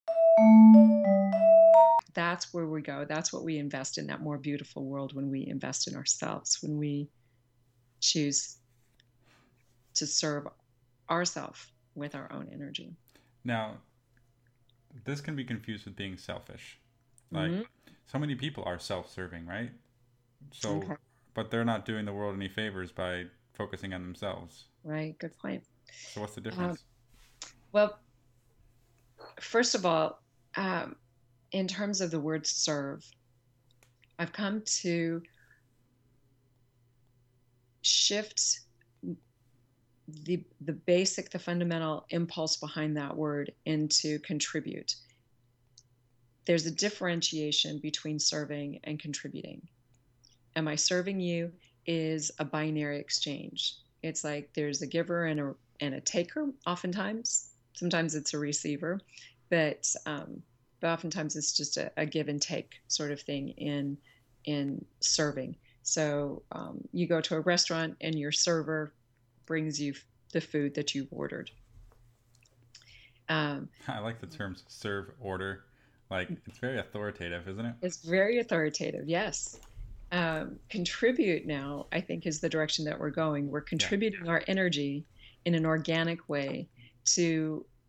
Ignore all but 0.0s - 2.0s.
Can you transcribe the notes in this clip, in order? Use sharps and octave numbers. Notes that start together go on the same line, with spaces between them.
E5
A3
D5
G3
E5
A#5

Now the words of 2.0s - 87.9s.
that's where we go. That's what we invest in that more beautiful world when we invest in ourselves. When we choose to serve ourselves with our own energy. Now, this can be confused with being selfish. Like mm-hmm. so many people are self-serving, right? So okay. but they're not doing the world any favors by focusing on themselves. Right, good point. So what's the difference? Um, well, first of all, um, in terms of the word serve, I've come to shift the the basic, the fundamental impulse behind that word into contribute. There's a differentiation between serving and contributing. Am I serving you is a binary exchange. It's like there's a giver and a and a taker. Oftentimes, sometimes it's a receiver, but um, but oftentimes it's just a, a, give and take sort of thing in in serving. So um, you go to a restaurant and your server brings you the food that you've ordered. Um, I like the terms serve order. Like it's very authoritative, isn't it? It's very authoritative. Yes. Um, contribute now, I think, is the direction that we're going. We're contributing yeah. our energy in an organic way to